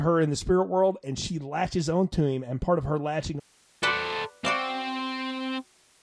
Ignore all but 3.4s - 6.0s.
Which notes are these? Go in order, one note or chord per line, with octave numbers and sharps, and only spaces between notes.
A4 B4 C5 D5 F#5
C4 F#4 D5 F5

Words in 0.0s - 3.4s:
her in the spirit world and she latches onto him and part of her latching